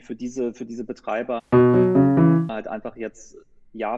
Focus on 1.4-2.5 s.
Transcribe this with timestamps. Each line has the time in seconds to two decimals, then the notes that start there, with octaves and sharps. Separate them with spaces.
1.52 B2
1.74 F#3
1.95 C#3
2.17 E3